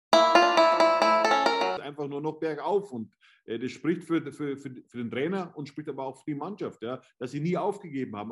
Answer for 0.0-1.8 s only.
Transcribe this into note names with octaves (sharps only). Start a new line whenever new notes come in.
A#3 E4
F4
D4
E4
F3
E4
A3 E4
A4
C#4
A#4
F#3